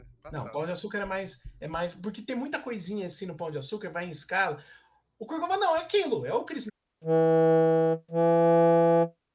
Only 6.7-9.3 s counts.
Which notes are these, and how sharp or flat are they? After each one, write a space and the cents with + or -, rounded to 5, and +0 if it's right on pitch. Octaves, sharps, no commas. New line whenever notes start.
E3 -25
E3 +30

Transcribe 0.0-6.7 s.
passado. Não, pão de açúcar é mais, é mais. Porque tem muita coisinha assim no pão de açúcar, vai em escala. O Corcovado não, é aquilo, é o Cristo.